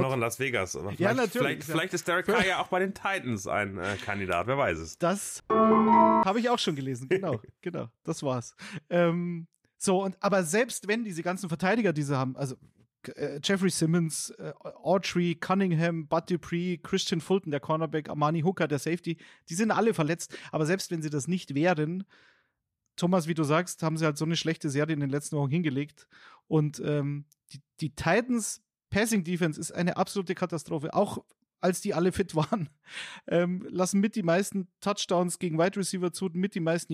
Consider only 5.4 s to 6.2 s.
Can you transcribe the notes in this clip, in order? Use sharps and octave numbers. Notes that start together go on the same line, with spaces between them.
A3 C#6
A3 C6
A#5
E4 B5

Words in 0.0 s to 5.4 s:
out. noch in Las Vegas. Aber Ja, natürlich, Vielleicht, ja. vielleicht ist Derek Carr ja auch bei den Titans ein äh, Kandidat, wer weiß es. Das